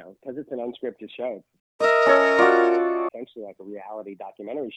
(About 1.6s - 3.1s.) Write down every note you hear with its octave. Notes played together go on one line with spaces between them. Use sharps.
A#4 D#5 E5
C#4 A4 C#5
F4 F#4 D5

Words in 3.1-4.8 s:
essentially like a reality documentary